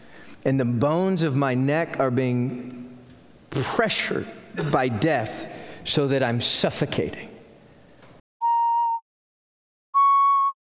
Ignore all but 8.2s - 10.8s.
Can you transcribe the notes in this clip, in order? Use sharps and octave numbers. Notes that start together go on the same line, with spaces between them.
A#5
C#6